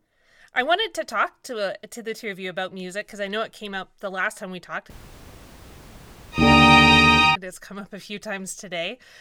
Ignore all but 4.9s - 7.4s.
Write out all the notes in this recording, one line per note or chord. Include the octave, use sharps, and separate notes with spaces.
D#2 D3 G5 A#5 D#6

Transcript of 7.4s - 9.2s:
It has come up a few times today.